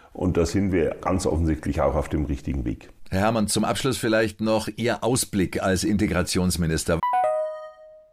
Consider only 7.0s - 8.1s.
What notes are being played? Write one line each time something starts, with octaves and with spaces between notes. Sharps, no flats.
B5
F#5
D#5